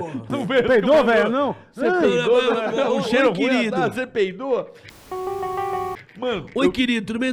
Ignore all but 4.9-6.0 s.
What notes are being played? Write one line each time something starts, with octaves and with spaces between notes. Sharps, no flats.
F#4
G4
F#4
G4
F#4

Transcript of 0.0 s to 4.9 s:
pô. Não peidou, velho? Não? Você Ah, peidou, não, né? não, o cheiro querido. tá? Você peidou?